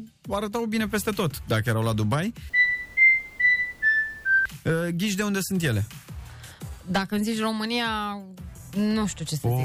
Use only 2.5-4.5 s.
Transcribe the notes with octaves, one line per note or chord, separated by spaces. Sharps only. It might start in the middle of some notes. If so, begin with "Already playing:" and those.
B6
C7
B6
A6
G6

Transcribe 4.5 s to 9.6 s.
Uh, ghiși de unde sunt ele? Dacă îmi zici România, nu știu ce să zic.